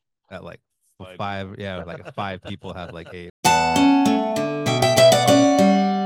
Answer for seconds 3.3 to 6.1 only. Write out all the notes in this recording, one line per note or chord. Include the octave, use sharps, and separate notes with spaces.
E2 F#5 A5
C#4
A3
D3
B2 E5 G5
E5 G5
B2 E5 G5
D5 F#5
C#4 D5 F#5
G3